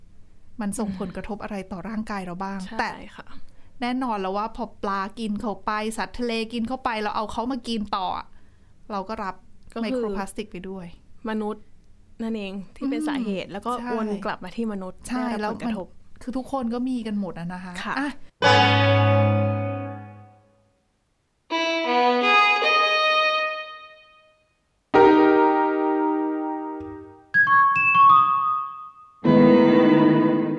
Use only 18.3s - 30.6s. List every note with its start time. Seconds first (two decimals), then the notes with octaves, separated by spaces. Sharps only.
18.42 G#2 B3 C#4 B4
21.51 E4
21.86 B3
22.23 G#4
22.63 D#5
24.94 D#4 G4 A#4
27.34 G#6
27.47 C#6
27.76 E7
27.95 C#6
28.10 D#6
29.25 A2 D#3 G#3 B3 B4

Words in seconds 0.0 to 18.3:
มันส่งผลกระทบอะไรต่อร่างกายเราบ้างใช่แต่ค่ะแน่นอนแล้วว่าพอปลากินเข้าไปสัตว์ทะเลกินเข้าไปเราเอาเขามากินต่อเราก็รับก็คือไมโครพลาสติกไปด้วยมนุษย์นั่นเองที่เป็นสาเหตุแล้วก็ใช่วนกลับมาที่มนุษย์ใช่ได้แล้รับวผลกมันระทบคือทุกคนก็มีกันหมดอะนะคะค่ะอ่